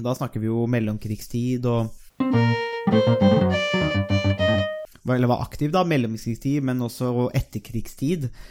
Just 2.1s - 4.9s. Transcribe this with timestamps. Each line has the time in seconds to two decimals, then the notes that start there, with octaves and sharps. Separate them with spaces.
2.20 C4
2.33 A#2 A#3 A#4
2.87 G3
2.92 A2 A3 C5
3.07 A#2 A#3
3.21 G2 G3 C5
3.31 A2 A3
3.36 D#3
3.41 F#2 F#3
3.51 D5
3.74 F#3
3.81 D#2 D#3
3.94 G2
4.10 G2 D5
4.24 G2
4.39 F#2 D#5
4.48 A2
4.54 G2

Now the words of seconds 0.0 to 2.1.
Da snakker vi jo mellomkrigstid, og,